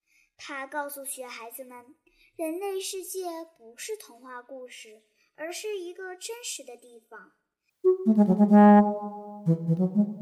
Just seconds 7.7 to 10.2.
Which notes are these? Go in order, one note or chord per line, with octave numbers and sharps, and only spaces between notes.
F#4
A3
G#3
F#3
G#3
G#3
E3
E3
F#3
G#3